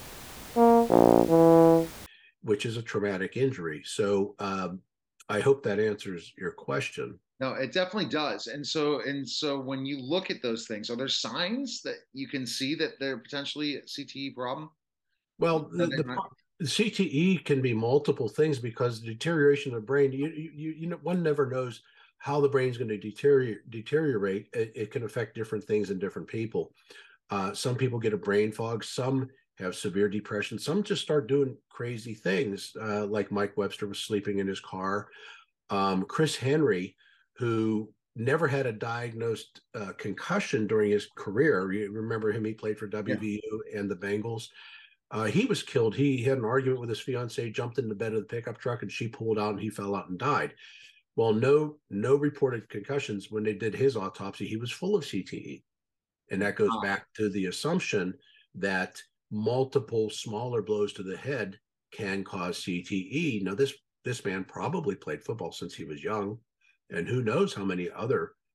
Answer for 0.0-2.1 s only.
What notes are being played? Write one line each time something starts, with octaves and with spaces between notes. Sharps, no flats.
A#3
A#1
E3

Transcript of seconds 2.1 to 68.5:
which is a traumatic injury. So um, I hope that answers your question. No, it definitely does. And so and so when you look at those things, are there signs that you can see that they're potentially a CTE problem? Well, the, the, the, CTE can be multiple things because deterioration of the brain, you, you, you know, one never knows how the brain's going to deteriorate. deteriorate. It, it, can affect different things in different people. Uh, some people get a brain fog. Some have severe depression. Some just start doing crazy things, uh, like Mike Webster was sleeping in his car. Um, Chris Henry, who never had a diagnosed uh, concussion during his career. You remember him? He played for WVU yeah. and the Bengals. Uh, he was killed. He had an argument with his fiancee, jumped in the bed of the pickup truck, and she pulled out, and he fell out and died. Well, no, no reported concussions. When they did his autopsy, he was full of CTE, and that goes back to the assumption that multiple smaller blows to the head can cause CTE. Now, this this man probably played football since he was young, and who knows how many other